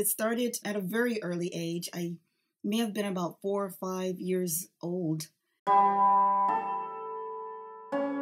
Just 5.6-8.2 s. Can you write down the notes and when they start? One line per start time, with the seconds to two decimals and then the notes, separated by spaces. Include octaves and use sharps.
5.67 G3
6.48 A4
7.92 C#4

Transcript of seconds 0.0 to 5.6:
It started at a very early age. I may have been about four or five years old.